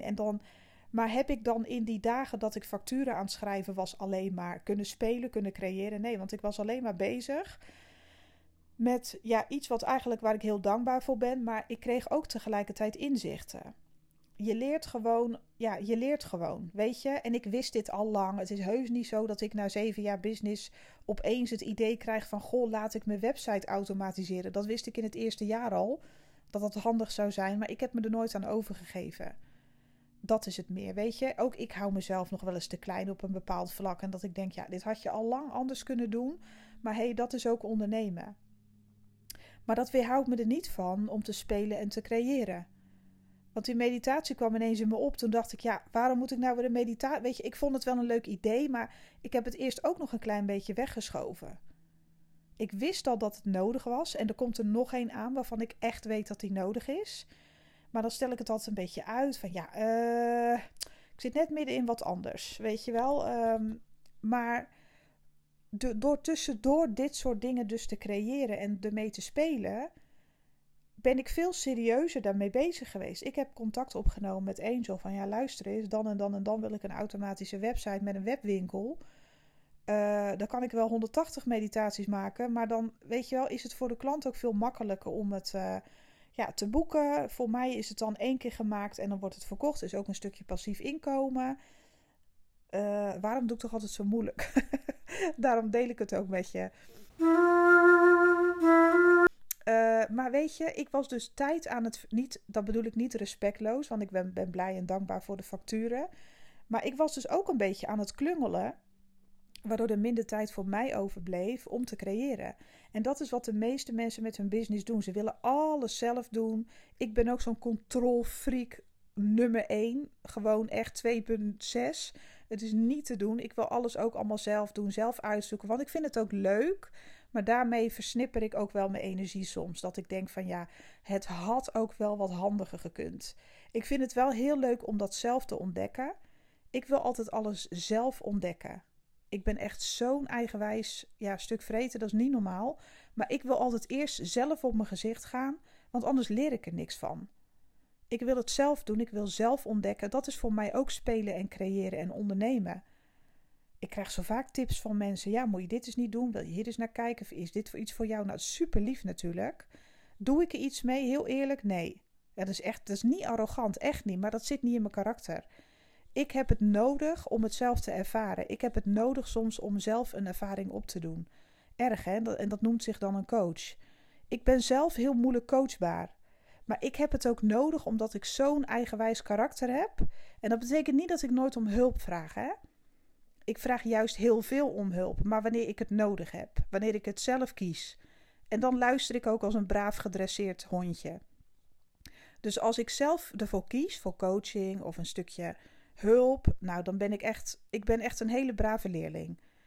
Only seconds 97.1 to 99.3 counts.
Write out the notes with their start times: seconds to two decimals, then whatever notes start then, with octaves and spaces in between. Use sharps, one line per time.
97.19 E4
97.35 F4
98.61 E4
98.92 F4